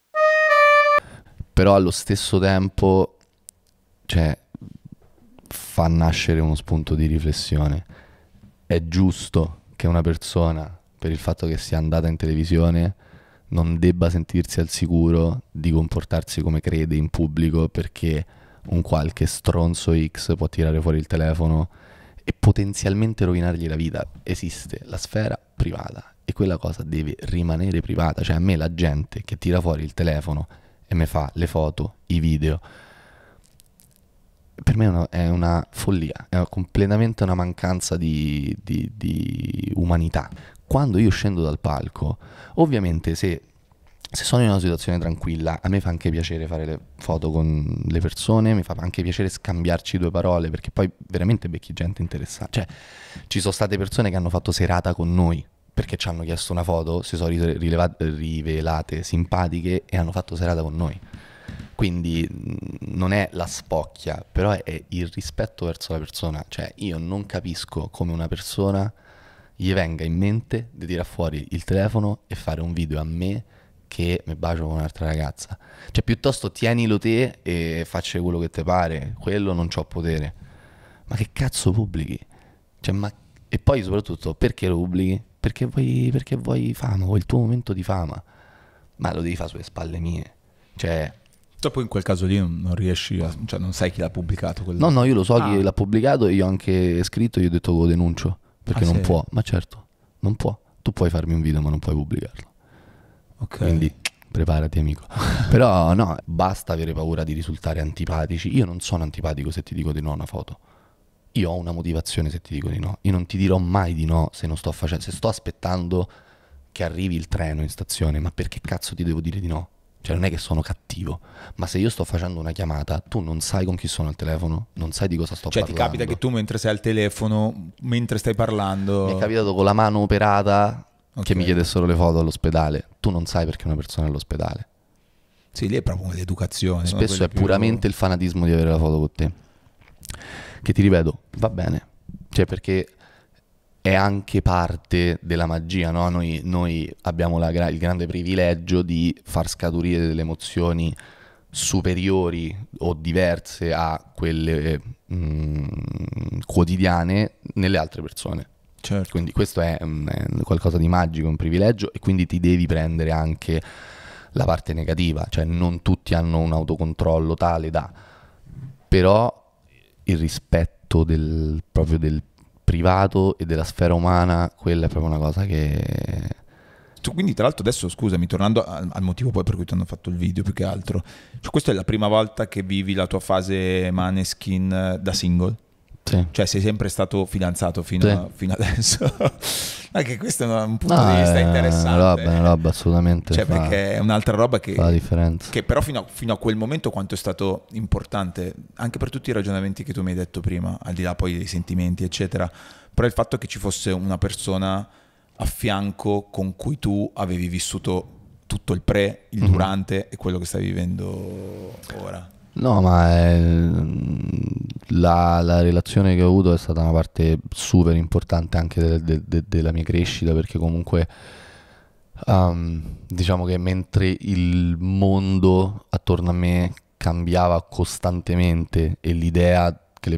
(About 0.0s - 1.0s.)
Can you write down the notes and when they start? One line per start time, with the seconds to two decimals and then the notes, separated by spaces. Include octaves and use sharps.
0.15 D#5
0.49 D5
0.83 D5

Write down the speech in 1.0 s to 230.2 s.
Però allo stesso tempo, cioè, fa nascere uno spunto di riflessione. È giusto che una persona, per il fatto che sia andata in televisione, non debba sentirsi al sicuro di comportarsi come crede in pubblico perché un qualche stronzo X può tirare fuori il telefono e potenzialmente rovinargli la vita. Esiste la sfera privata e quella cosa deve rimanere privata. Cioè a me la gente che tira fuori il telefono e mi fa le foto, i video, per me è una, è una follia, è completamente una mancanza di, di, di umanità. Quando io scendo dal palco, ovviamente se se sono in una situazione tranquilla, a me fa anche piacere fare le foto con le persone, mi fa anche piacere scambiarci due parole, perché poi veramente becchi gente interessata. Cioè, ci sono state persone che hanno fatto serata con noi, perché ci hanno chiesto una foto, si sono rivelate simpatiche e hanno fatto serata con noi. Quindi non è la spocchia, però è il rispetto verso la persona. Cioè, io non capisco come una persona gli venga in mente di tirare fuori il telefono e fare un video a me che mi bacio con un'altra ragazza. Cioè, piuttosto tienilo te e faccia quello che ti pare, quello non c'ho potere. Ma che cazzo pubblichi? Cioè, ma... E poi soprattutto, perché lo pubblichi? Perché vuoi, perché vuoi fama, vuoi il tuo momento di fama. Ma lo devi fare sulle spalle mie. Cioè... Dopo in quel caso lì non riesci a... cioè non sai chi l'ha pubblicato. Quello. No, no, io lo so ah. chi l'ha pubblicato, io ho anche scritto, io ho detto che lo denuncio. Perché ah, non sì. può. Ma certo, non può. Tu puoi farmi un video ma non puoi pubblicarlo. Ok. Quindi preparati amico. Però no, basta avere paura di risultare antipatici. Io non sono antipatico se ti dico di no a una foto. Io ho una motivazione se ti dico di no. Io non ti dirò mai di no se non sto facendo, se sto aspettando che arrivi il treno in stazione, ma perché cazzo ti devo dire di no? Cioè non è che sono cattivo, ma se io sto facendo una chiamata, tu non sai con chi sono al telefono, non sai di cosa sto cioè, parlando. Cioè ti capita che tu mentre sei al telefono, mentre stai parlando... Mi è capitato con la mano operata okay. che mi chiedessero le foto all'ospedale. Tu non sai perché una persona è all'ospedale. Sì, lì è proprio l'educazione. Spesso è puramente più... il fanatismo di avere la foto con te. Che ti ripeto, va bene. Cioè, perché è anche parte della magia, no? Noi, noi abbiamo gra- il grande privilegio di far scaturire delle emozioni superiori o diverse a quelle mh, mm, quotidiane nelle altre persone. Certo. Quindi questo è, è qualcosa di magico, un privilegio e quindi ti devi prendere anche la parte negativa, cioè non tutti hanno un autocontrollo tale da... però il rispetto del, proprio del privato e della sfera umana, quella è proprio una cosa che... Tu quindi tra l'altro adesso scusami, tornando al, al, motivo poi per cui ti hanno fatto il video più che altro, cioè, questa è la prima volta che vivi la tua fase maneskin da single? Sì. Cioè sei sempre stato fidanzato fino, sì. a, fino adesso. Anche questo è un punto no, di vista interessante. Una roba, una roba assolutamente. Cioè, fa, perché è un'altra roba che, fa la differenza. che però fino a, fino a, quel momento quanto è stato importante, anche per tutti i ragionamenti che tu mi hai detto prima, al di là poi dei sentimenti, eccetera, però il fatto che ci fosse una persona a fianco con cui tu avevi vissuto tutto il pre, il mm-hmm. durante e quello che stai vivendo ora. No, ma è, la, la, relazione che ho avuto è stata una parte super importante anche de, de, de, della mia crescita perché comunque um, diciamo che mentre il mondo attorno a me cambiava costantemente e l'idea che le